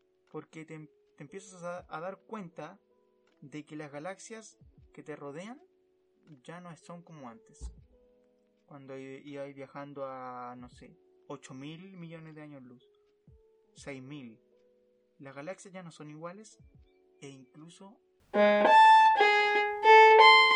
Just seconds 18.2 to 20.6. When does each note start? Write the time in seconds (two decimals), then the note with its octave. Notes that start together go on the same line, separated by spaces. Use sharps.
18.35 G#3
18.67 A5
19.17 G#4
19.84 A4
20.20 C6